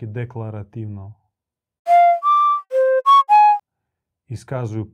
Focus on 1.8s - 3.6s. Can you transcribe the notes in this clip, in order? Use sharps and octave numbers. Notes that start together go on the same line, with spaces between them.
F5
D6
C5
C#6
G#5